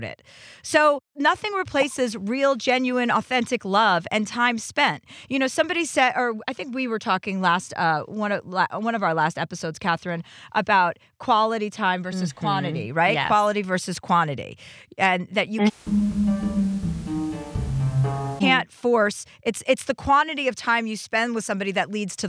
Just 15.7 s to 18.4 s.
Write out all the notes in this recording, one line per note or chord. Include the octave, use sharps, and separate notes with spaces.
G#3
G#3
G3
G3
E3
D#3
D3
C#3
C3
C#3